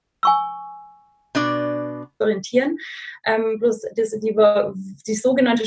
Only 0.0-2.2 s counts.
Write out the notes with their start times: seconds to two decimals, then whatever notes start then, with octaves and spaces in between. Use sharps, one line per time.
0.23 G#5 C#6 E6
1.35 B2 D4 D5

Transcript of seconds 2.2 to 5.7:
orientieren. Ähm, bloß das, die, die sogenannte